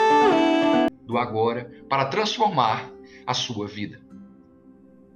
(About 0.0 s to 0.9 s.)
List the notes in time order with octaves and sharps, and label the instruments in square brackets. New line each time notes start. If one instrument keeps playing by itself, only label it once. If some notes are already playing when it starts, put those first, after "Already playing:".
Already playing: [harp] A3 G4 [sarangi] A4
[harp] D4
B3
[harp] A3 [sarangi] E4
[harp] D4
B3